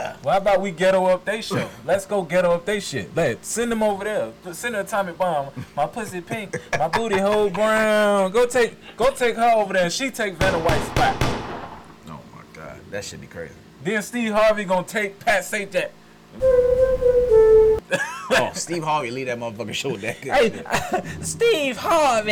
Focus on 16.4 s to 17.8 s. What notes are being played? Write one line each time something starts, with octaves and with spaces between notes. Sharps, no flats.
C5
B4
C5
B4
A4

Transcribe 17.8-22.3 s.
Oh, Steve Harvey leave that motherfucker show with that. Hey, Steve Harvey.